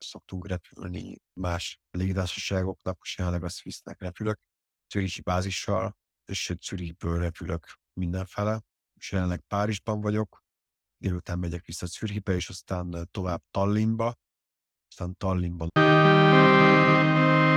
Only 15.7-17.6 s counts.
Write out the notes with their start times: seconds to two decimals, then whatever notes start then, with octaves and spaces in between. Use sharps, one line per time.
15.76 D#3 G4
16.04 G3
16.32 C4
16.60 D#3
16.88 D#3
17.16 C4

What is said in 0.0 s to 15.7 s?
szoktunk repülni más légitársaságoknak, most jelenleg a Swissnek repülök, Zürichi bázissal, és Zürichből repülök mindenfele, és jelenleg Párizsban vagyok, délután megyek vissza Zürichbe, és aztán tovább Tallinnba, aztán Tallinnban